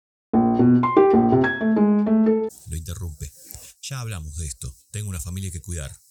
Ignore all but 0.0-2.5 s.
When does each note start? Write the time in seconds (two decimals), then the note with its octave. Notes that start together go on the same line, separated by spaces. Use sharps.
0.33 A#1
0.59 B2
0.83 C6
0.97 G4
1.13 A#1
1.32 C3
1.44 G#6
1.61 A3
1.76 G#3
2.06 A3
2.26 A4